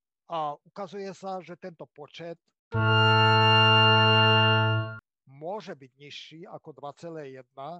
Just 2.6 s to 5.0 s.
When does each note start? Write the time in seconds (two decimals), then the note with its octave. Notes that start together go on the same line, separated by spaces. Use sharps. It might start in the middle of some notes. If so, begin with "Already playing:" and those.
2.74 A2 A3 A4 F6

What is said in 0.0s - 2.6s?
a ukazuje sa, že tento počet